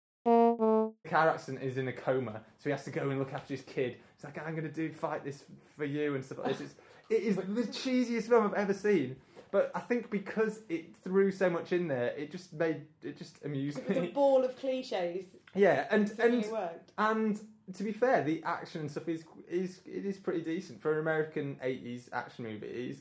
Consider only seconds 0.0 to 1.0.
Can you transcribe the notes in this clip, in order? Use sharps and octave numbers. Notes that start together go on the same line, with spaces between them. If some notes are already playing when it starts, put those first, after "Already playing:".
A#3
A3